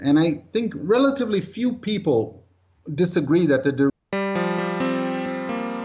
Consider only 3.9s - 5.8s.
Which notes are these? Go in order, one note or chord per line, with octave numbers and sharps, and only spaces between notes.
G3
F3
G3
C4
C4
A#3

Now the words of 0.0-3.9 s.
And I think relatively few people disagree that the